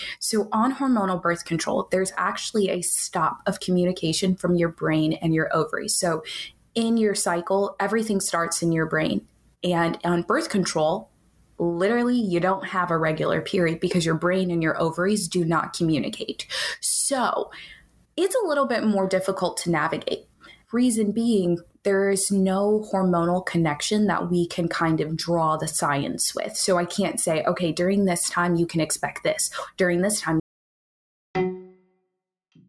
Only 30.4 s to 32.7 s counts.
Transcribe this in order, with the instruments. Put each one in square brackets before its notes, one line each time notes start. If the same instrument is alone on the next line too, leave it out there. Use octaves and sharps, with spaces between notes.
[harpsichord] F#3